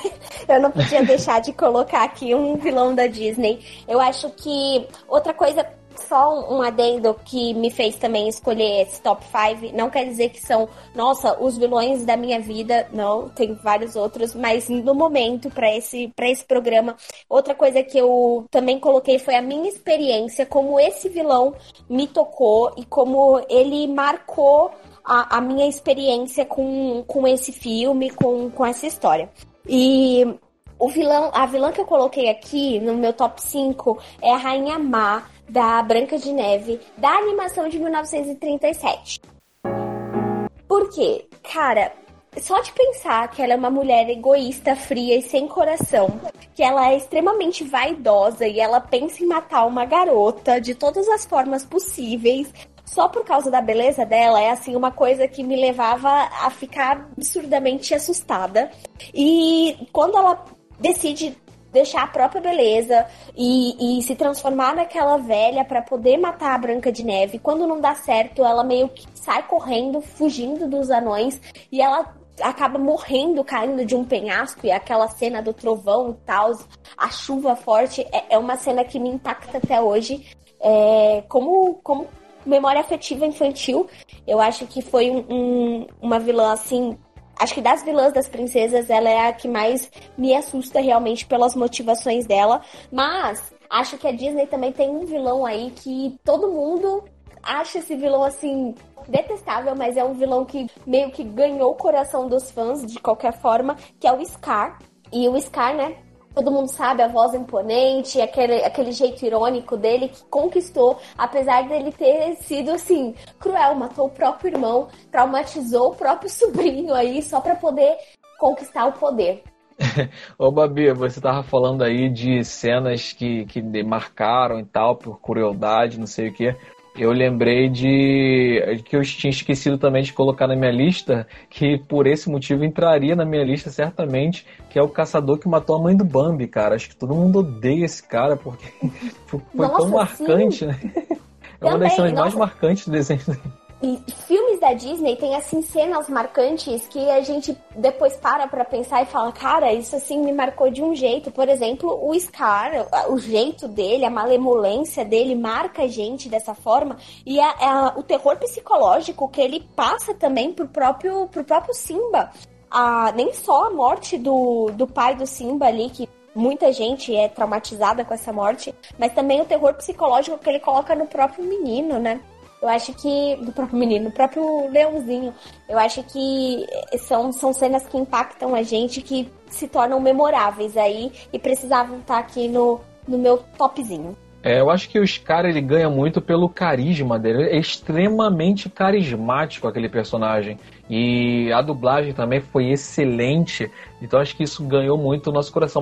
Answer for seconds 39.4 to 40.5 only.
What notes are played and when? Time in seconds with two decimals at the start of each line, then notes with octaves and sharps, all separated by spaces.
39.65 A#1 A#2 G#3 C#5
40.13 A#1 A#2 G#3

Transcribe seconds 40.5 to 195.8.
Por quê? Cara, só de pensar que ela é uma mulher egoísta, fria e sem coração, que ela é extremamente vaidosa e ela pensa em matar uma garota de todas as formas possíveis, só por causa da beleza dela, é assim uma coisa que me levava a ficar absurdamente assustada. E quando ela decide deixar a própria beleza e, e se transformar naquela velha para poder matar a Branca de Neve. Quando não dá certo, ela meio que sai correndo, fugindo dos anões e ela acaba morrendo, caindo de um penhasco e aquela cena do trovão e tal, a chuva forte, é, é uma cena que me impacta até hoje. É, como, como memória afetiva infantil, eu acho que foi um, um, uma vilã assim Acho que das vilãs das princesas, ela é a que mais me assusta realmente pelas motivações dela. Mas acho que a Disney também tem um vilão aí que todo mundo acha esse vilão assim detestável, mas é um vilão que meio que ganhou o coração dos fãs de qualquer forma, que é o Scar. E o Scar, né, todo mundo sabe, a voz imponente, aquele, aquele jeito irônico dele que conquistou, apesar dele ter sido assim, cruel, matou o próprio irmão, traumatizou o próprio sobrinho aí só para poder conquistar o poder. Ô Babi, você tava falando aí de cenas que, que marcaram e tal, por crueldade, não sei o que eu lembrei de que eu tinha esquecido também de colocar na minha lista, que por esse motivo entraria na minha lista certamente, que é o caçador que matou a mãe do Bambi, cara. Acho que todo mundo odeia esse cara porque foi Nossa, tão marcante, sim. né? É uma das cenas mais marcantes do desenho. E filmes da Disney tem assim cenas marcantes que a gente depois para pra pensar e fala, cara, isso assim me marcou de um jeito. Por exemplo, o Scar, o jeito dele, a malemolência dele marca a gente dessa forma. E a, a, o terror psicológico que ele passa também pro próprio, pro próprio Simba. A, nem só a morte do, do pai do Simba ali, que muita gente é traumatizada com essa morte, mas também o terror psicológico que ele coloca no próprio menino, né? Eu acho que. Do próprio menino, do próprio leãozinho. Eu acho que são, são cenas que impactam a gente, que se tornam memoráveis aí e precisavam estar aqui no, no meu topzinho. É, eu acho que o Scar ele ganha muito pelo carisma dele. É extremamente carismático aquele personagem. E a dublagem também foi excelente. Então acho que isso ganhou muito o nosso coração.